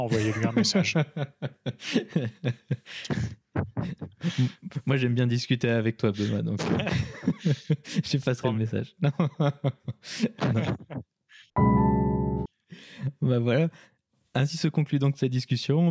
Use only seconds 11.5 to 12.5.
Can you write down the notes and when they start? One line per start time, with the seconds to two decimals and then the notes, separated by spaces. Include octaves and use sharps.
11.56 C#2 B2 F#3 B5
11.77 A5